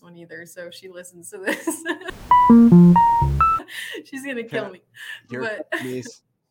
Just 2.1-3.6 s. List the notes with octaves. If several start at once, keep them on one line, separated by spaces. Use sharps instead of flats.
B5
A#3
F3
A#5
C#2
E6